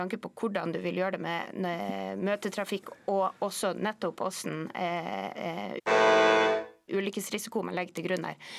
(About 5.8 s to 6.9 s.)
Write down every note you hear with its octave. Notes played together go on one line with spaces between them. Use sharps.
D#2 A2 F3 E4 B4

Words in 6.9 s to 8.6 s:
ulykkesrisiko man legger til grunn her.